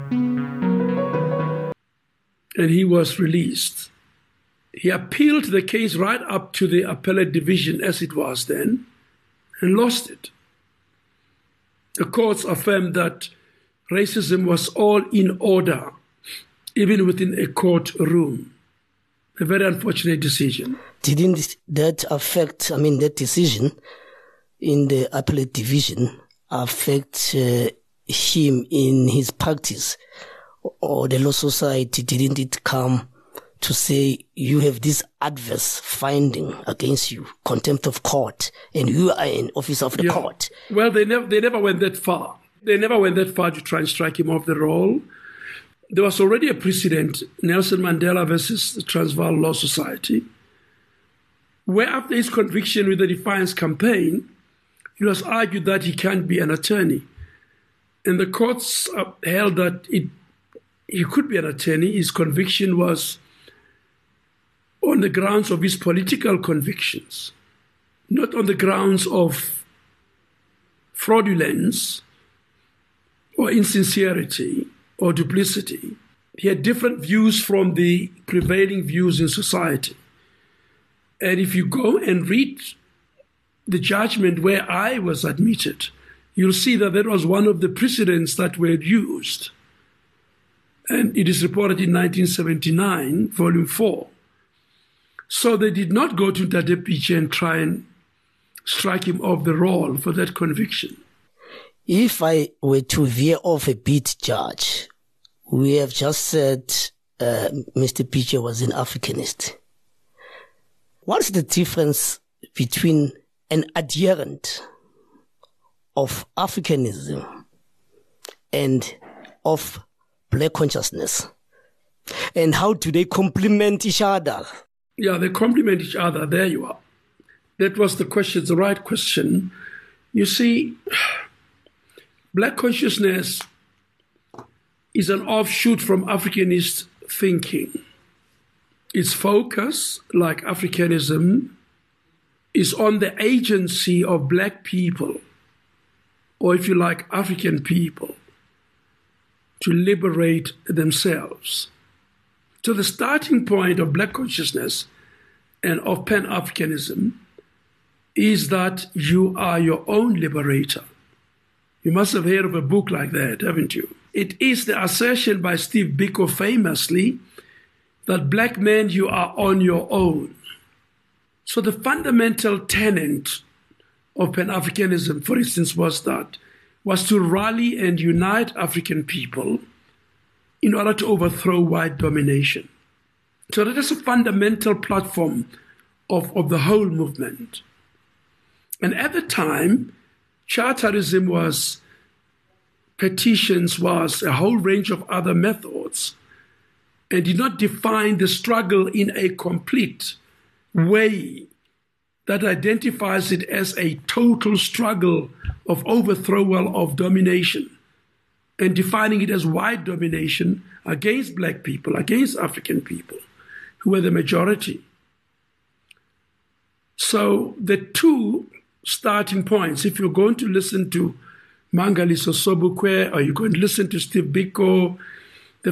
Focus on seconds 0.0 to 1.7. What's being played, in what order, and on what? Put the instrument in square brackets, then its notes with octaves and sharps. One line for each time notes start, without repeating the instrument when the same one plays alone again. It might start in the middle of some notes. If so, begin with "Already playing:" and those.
Already playing: [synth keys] C#3
B3
C#3
[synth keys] F#3 [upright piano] A#4
[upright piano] B4
[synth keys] F#3
[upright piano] C#5
[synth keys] D#3 [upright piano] B4
[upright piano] C#5
[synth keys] D#3 [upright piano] B4